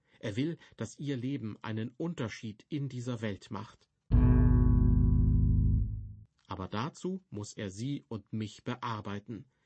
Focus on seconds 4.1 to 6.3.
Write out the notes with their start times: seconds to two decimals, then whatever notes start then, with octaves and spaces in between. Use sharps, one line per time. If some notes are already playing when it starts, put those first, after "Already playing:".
4.11 D#1 G#1 B2